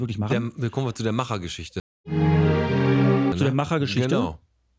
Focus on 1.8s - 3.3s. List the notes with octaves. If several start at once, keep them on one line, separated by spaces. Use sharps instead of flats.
F2 D#3 A#3 G#4
G4 A#4
C3 G3 C#4
G4